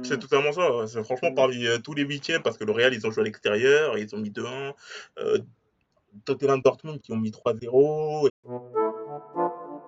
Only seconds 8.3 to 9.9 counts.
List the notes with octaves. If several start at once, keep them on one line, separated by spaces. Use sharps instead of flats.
B2
A3 E4 A4
D3
F3 B3 D4 F4
D3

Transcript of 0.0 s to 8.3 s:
C'est totalement ça. franchement Mm. parmi euh, tous les huitièmes, parce que le Real, ils ont joué à l'extérieur, ils ont mis 2-1. Euh, Tottenham Dortmund qui ont mis 3-0.